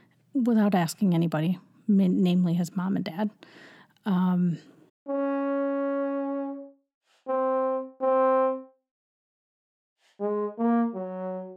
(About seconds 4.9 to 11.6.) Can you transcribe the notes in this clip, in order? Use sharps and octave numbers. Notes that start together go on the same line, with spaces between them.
C#4
C4
C4
G#3
A#3
F#3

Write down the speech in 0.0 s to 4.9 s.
without asking anybody, namely his mom and dad. Um,